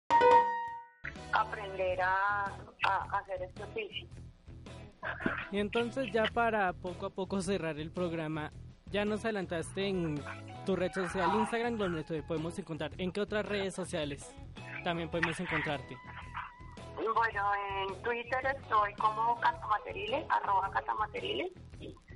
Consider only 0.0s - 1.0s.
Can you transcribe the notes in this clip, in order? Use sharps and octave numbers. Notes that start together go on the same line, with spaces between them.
A#5
B4
A#5